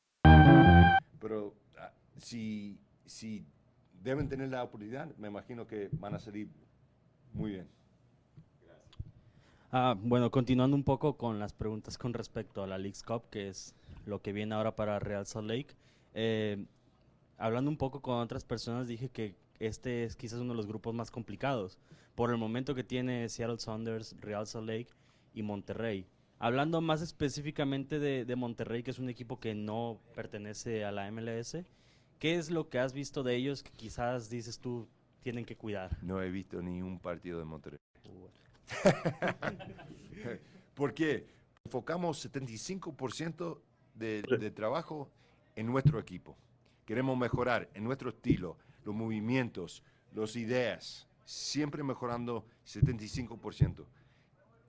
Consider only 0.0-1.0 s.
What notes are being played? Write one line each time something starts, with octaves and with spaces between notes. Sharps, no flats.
D#2 G5
C#3 E3
F2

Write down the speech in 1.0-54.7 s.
pero ah, si, si deben tener la oportunidad, me imagino que van a salir muy bien. Ah, bueno, continuando un poco con las preguntas con respecto a la League's Cup, que es lo que viene ahora para Real Salt Lake. Eh, hablando un poco con otras personas, dije que este es quizás uno de los grupos más complicados por el momento que tiene Seattle Saunders, Real Salt Lake y Monterrey. Hablando más específicamente de, Monterrey, que es un equipo que no pertenece a la MLS, ¿qué es lo que has visto de ellos que quizás dices tú tienen que cuidar? No he visto ni un partido de Monterrey. ¿Por qué? Enfocamos 75% de, de trabajo en nuestro equipo. Queremos mejorar en nuestro estilo, los movimientos, las ideas, siempre mejorando 75%.